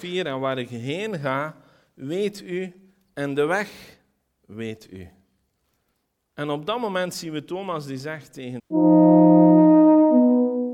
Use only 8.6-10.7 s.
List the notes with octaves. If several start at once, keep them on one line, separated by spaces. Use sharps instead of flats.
F3 D#4
B3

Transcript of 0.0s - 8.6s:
4, en waar ik heen ga, weet u, en de weg weet u. En op dat moment zien we Thomas die zegt tegen